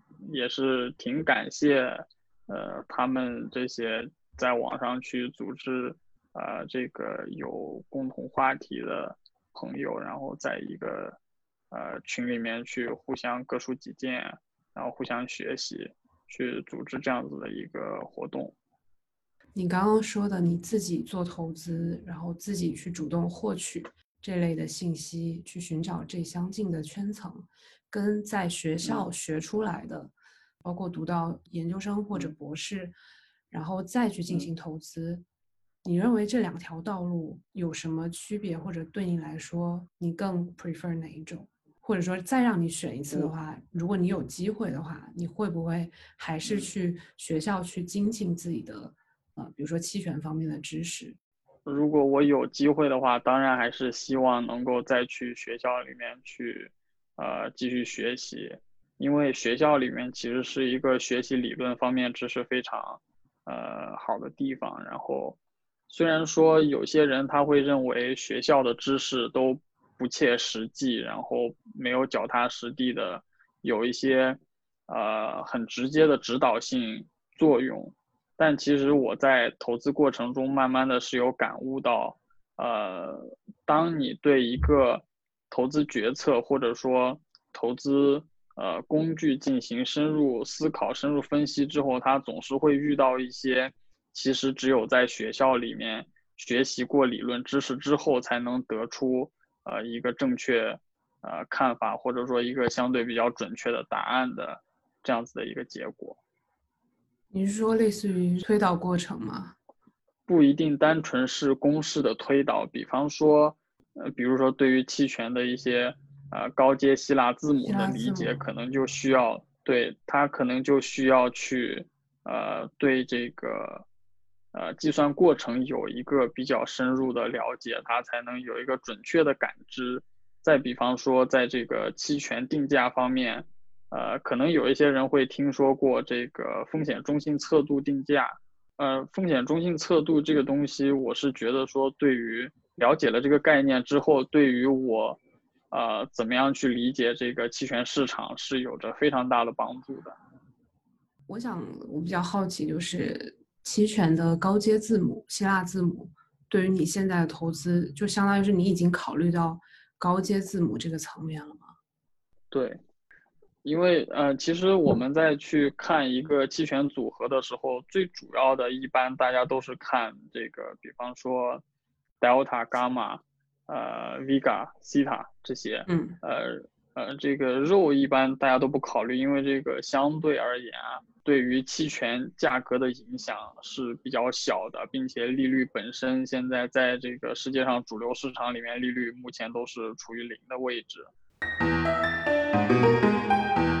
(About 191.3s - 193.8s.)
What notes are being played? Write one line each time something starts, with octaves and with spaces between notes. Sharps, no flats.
A#6
E2
E5
A6
D4
G#2
B2
A#4
G#3
G5
E2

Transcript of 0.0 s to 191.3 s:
也是挺感谢，呃，他们这些在网上去组织，呃，这个有共同话题的朋友，然后在一个呃群里面去互相各抒己见，然后互相学习，去组织这样子的一个活动。你刚刚说的你自己做投资，然后自己去主动获取。这类的信息去寻找这相近的圈层，跟在学校学出来的，包括读到研究生或者博士，然后再去进行投资，你认为这两条道路有什么区别，或者对你来说，你更 prefer 哪一种？或者说再让你选一次的话，如果你有机会的话，你会不会还是去学校去精进自己的，呃，比如说期权方面的知识？如果我有机会的话，当然还是希望能够再去学校里面去，呃，继续学习，因为学校里面其实是一个学习理论方面知识非常，呃，好的地方。然后，虽然说有些人他会认为学校的知识都不切实际，然后没有脚踏实地的有一些，呃，很直接的指导性作用。但其实我在投资过程中，慢慢的是有感悟到，呃，当你对一个投资决策或者说投资呃工具进行深入思考、深入分析之后，它总是会遇到一些其实只有在学校里面学习过理论知识之后，才能得出呃一个正确呃看法，或者说一个相对比较准确的答案的这样子的一个结果。你是说类似于推导过程吗？不一定单纯是公式的推导，比方说，呃，比如说对于期权的一些呃高阶希腊字母的理解，可能就需要对它可能就需要去呃对这个呃计算过程有一个比较深入的了解，它才能有一个准确的感知。再比方说，在这个期权定价方面。呃，可能有一些人会听说过这个风险中性测度定价。呃，风险中性测度这个东西，我是觉得说，对于了解了这个概念之后，对于我，呃，怎么样去理解这个期权市场是有着非常大的帮助的。我想，我比较好奇，就是期权的高阶字母希腊字母，对于你现在的投资，就相当于是你已经考虑到高阶字母这个层面了吗？对。因为呃，其实我们在去看一个期权组合的时候，最主要的一般大家都是看这个，比方说，delta、gamma、呃、vega、theta 这些，嗯，呃，呃，这个肉一般大家都不考虑，因为这个相对而言啊，对于期权价格的影响是比较小的，并且利率本身现在在这个世界上主流市场里面，利率目前都是处于零的位置。